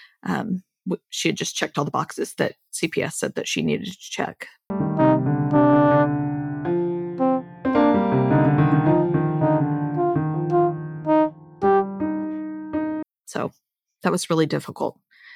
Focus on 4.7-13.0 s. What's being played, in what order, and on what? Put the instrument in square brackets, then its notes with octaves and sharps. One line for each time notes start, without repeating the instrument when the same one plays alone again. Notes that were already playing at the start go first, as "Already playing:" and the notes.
Already playing: [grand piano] G3 A3
D#3
[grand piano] C3 [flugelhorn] D#4
[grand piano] D3
[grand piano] C3 [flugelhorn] D4
[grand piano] D3
D3
F3
[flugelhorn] C4
[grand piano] C4
[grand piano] A#3 [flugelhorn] D4
[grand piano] G3
C3
[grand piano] D3 [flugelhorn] D#4
[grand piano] D3
D#3
D#3
[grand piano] F3 [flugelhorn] D#4
[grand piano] D#3
[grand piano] D3 [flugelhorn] D#4
[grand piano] D3
[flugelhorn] F4
[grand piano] D#3
F3
[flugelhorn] F4
D#4
[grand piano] G3 [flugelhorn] G4
[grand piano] D#4
D#4